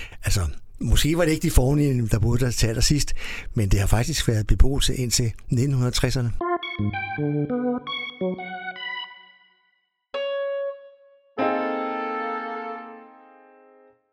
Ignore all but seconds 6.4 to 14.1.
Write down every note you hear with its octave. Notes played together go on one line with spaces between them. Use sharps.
F4
C#6
G#2
G5
D3
B3
C#6
F#3
F#5
B5
C#5
A#3 C4 D#4 G#4 A4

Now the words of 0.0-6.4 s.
Altså, Måske var det ikke de fornemme, der boede der til allersidst, men det har faktisk været beboelse indtil 1960'erne.